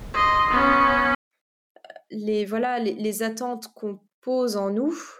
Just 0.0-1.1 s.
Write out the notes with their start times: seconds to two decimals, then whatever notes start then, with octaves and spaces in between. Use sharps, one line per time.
0.14 D#5 C6
0.51 B3 C#4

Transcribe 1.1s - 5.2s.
les voilà les, attentes qu'on pose en nous